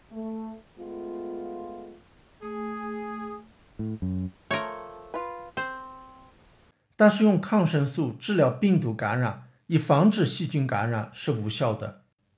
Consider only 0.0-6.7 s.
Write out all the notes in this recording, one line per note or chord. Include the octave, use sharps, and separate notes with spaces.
A3
G#3 A3 B3 F4
A3 G#4
A2
F#2
F3 A3 A#4 C#5
F4 B4
C4 C5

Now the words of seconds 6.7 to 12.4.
但是用抗生素治疗病毒感染以防止细菌感染是无效的。